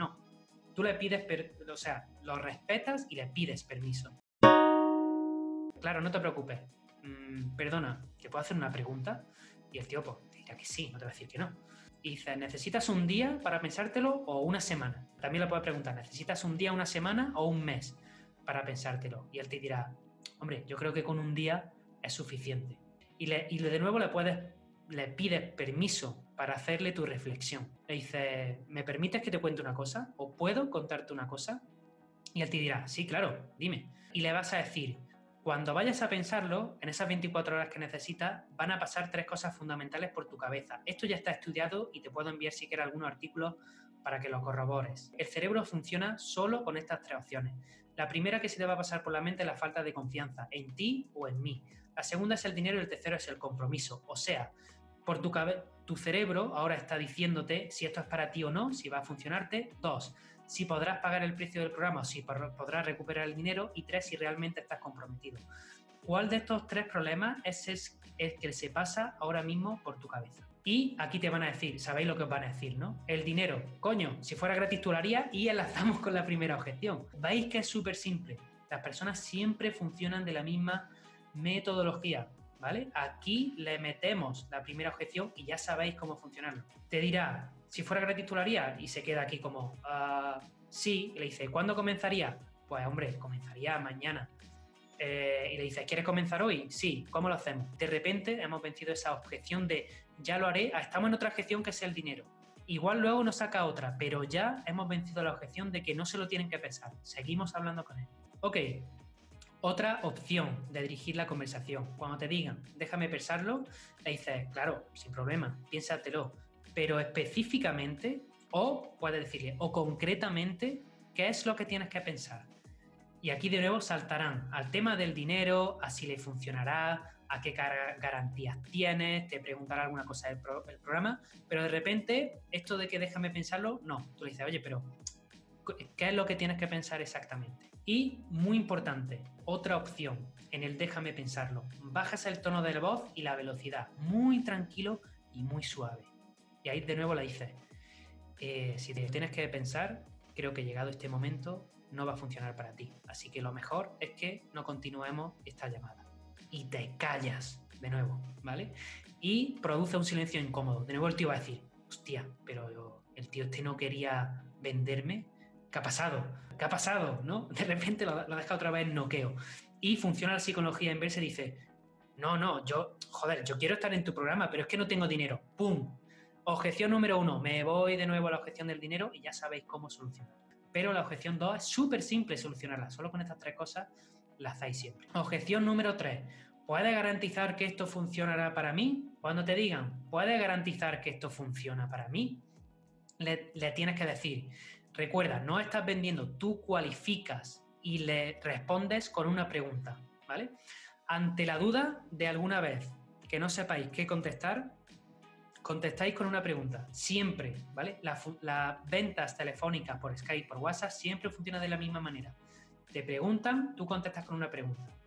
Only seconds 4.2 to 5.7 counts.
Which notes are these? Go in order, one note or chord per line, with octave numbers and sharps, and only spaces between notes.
D#4 F#4 C#5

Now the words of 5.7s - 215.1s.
Claro, no te preocupes. Mm, perdona, ¿te puedo hacer una pregunta? Y el tío, pues, dirá que sí, no te va a decir que no y dices, ¿necesitas un día para pensártelo o una semana? También le puedes preguntar, ¿necesitas un día, una semana o un mes para pensártelo? Y él te dirá, hombre, yo creo que con un día es suficiente. Y, le, y de nuevo le puedes, le pides permiso para hacerle tu reflexión. Le dices, ¿me permites que te cuente una cosa? ¿O puedo contarte una cosa? Y él te dirá, sí, claro, dime. Y le vas a decir, cuando vayas a pensarlo, en esas 24 horas que necesitas, van a pasar tres cosas fundamentales por tu cabeza. Esto ya está estudiado y te puedo enviar si quieres algunos artículos para que lo corrobores. El cerebro funciona solo con estas tres opciones. La primera que se te va a pasar por la mente es la falta de confianza en ti o en mí. La segunda es el dinero y el tercero es el compromiso. O sea, por tu, tu cerebro ahora está diciéndote si esto es para ti o no, si va a funcionarte. Dos, si podrás pagar el precio del programa, si podrás recuperar el dinero y tres, si realmente estás comprometido. ¿Cuál de estos tres problemas es el que se pasa ahora mismo por tu cabeza? Y aquí te van a decir, sabéis lo que os van a decir, ¿no? El dinero, coño, si fuera gratis tú lo y enlazamos con la primera objeción. Veis que es súper simple. Las personas siempre funcionan de la misma metodología. ¿Vale? Aquí le metemos la primera objeción y ya sabéis cómo funcionarlo. Te dirá, si fuera gratis tú lo y se queda aquí como, uh, sí, y le dice, ¿cuándo comenzaría? Pues hombre, comenzaría mañana. Eh, y le dice, ¿quieres comenzar hoy? Sí, ¿cómo lo hacemos? De repente hemos vencido esa objeción de, ya lo haré, ah, estamos en otra objeción que es el dinero. Igual luego nos saca otra, pero ya hemos vencido la objeción de que no se lo tienen que pensar. Seguimos hablando con él. Ok, otra opción de dirigir la conversación. Cuando te digan, déjame pensarlo, le dices, claro, sin problema, piénsatelo pero específicamente, o puedes decirle, o concretamente, qué es lo que tienes que pensar. Y aquí de nuevo saltarán al tema del dinero, a si le funcionará, a qué garantías tienes, te preguntará alguna cosa del programa, pero de repente, esto de que déjame pensarlo, no. Tú le dices, oye, pero ¿qué es lo que tienes que pensar exactamente? Y muy importante, otra opción en el déjame pensarlo, bajas el tono de la voz y la velocidad, muy tranquilo y muy suave. Y ahí de nuevo la dices, eh, si te tienes que pensar, creo que llegado este momento no va a funcionar para ti. Así que lo mejor es que no continuemos esta llamada. Y te callas de nuevo, ¿vale? Y produce un silencio incómodo. De nuevo el tío va a decir, hostia, pero el tío este no quería venderme. ¿Qué ha pasado? ¿Qué ha pasado? ¿No? De repente lo, lo ha dejado otra vez en noqueo. Y funciona la psicología inversa y dice, no, no, yo, joder, yo quiero estar en tu programa, pero es que no tengo dinero. ¡Pum! Objeción número uno, me voy de nuevo a la objeción del dinero y ya sabéis cómo solucionar. Pero la objeción dos es súper simple solucionarla, solo con estas tres cosas la hacéis siempre. Objeción número tres, ¿puedes garantizar que esto funcionará para mí? Cuando te digan, ¿puedes garantizar que esto funciona para mí? Le, le tienes que decir, recuerda, no estás vendiendo, tú cualificas y le respondes con una pregunta, ¿vale? Ante la duda de alguna vez que no sepáis qué contestar, contestáis con una pregunta. Siempre, ¿vale? Las ventas telefónicas por Skype, por WhatsApp, siempre funcionan de la misma manera. Te preguntan, tú contestas con una pregunta,